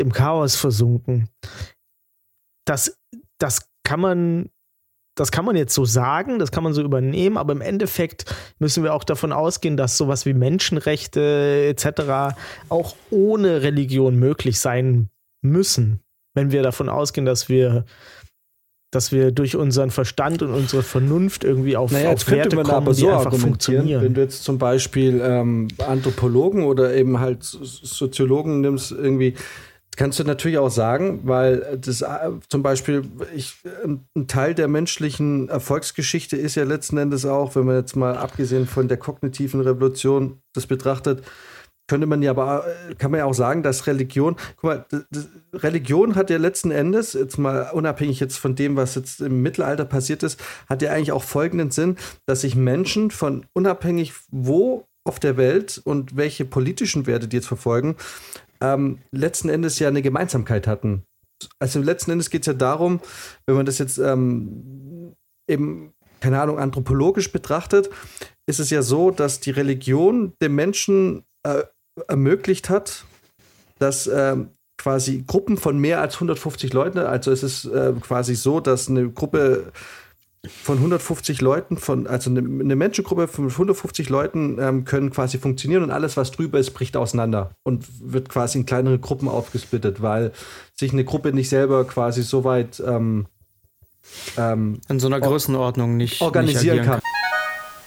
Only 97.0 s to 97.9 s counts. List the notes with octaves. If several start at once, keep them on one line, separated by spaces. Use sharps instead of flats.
A#5
G#5
F#5
D#5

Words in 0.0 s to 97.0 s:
im Chaos versunken. Das, das kann man das kann man jetzt so sagen, das kann man so übernehmen, aber im Endeffekt müssen wir auch davon ausgehen, dass sowas wie Menschenrechte etc. auch ohne Religion möglich sein müssen, wenn wir davon ausgehen, dass wir dass wir durch unseren Verstand und unsere Vernunft irgendwie auf, naja, auf Werte kommen, aber so die einfach funktionieren. wenn du jetzt zum Beispiel ähm, Anthropologen oder eben halt Soziologen nimmst, irgendwie kannst du natürlich auch sagen, weil das äh, zum Beispiel ich, ein Teil der menschlichen Erfolgsgeschichte ist ja letzten Endes auch, wenn man jetzt mal abgesehen von der kognitiven Revolution das betrachtet, könnte man ja aber, äh, kann man ja auch sagen, dass Religion, guck mal, Religion hat ja letzten Endes, jetzt mal unabhängig jetzt von dem, was jetzt im Mittelalter passiert ist, hat ja eigentlich auch folgenden Sinn, dass sich Menschen von unabhängig wo auf der Welt und welche politischen Werte die jetzt verfolgen, ähm, letzten Endes ja eine Gemeinsamkeit hatten. Also letzten Endes geht es ja darum, wenn man das jetzt ähm, eben, keine Ahnung, anthropologisch betrachtet, ist es ja so, dass die Religion dem Menschen äh, ermöglicht hat, dass ähm, quasi Gruppen von mehr als 150 Leuten, also es ist äh, quasi so, dass eine Gruppe von 150 Leuten, von, also eine, eine Menschengruppe von 150 Leuten ähm, können quasi funktionieren und alles, was drüber ist, bricht auseinander und wird quasi in kleinere Gruppen aufgesplittet, weil sich eine Gruppe nicht selber quasi so weit ähm, ähm, in so einer Größenordnung nicht organisieren nicht kann.